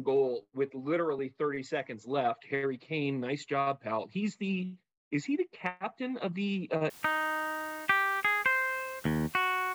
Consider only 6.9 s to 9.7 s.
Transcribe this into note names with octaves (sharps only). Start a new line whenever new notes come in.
D#4
G4
G#4
C5
D#2
F#4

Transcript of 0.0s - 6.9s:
goal with literally 30 seconds left, Harry Kane, nice job, pal. He's the is he the captain of the uh,